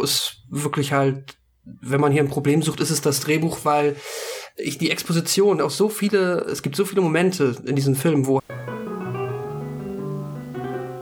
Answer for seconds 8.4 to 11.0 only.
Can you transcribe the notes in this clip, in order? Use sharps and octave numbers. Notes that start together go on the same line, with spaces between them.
B2 C#5
A3 B4
F#3 G#4
B2 F#4
G4
B2 G#4
D2
B3
G3
D3
D2
B3
C3 F#4
G4
C4 F#4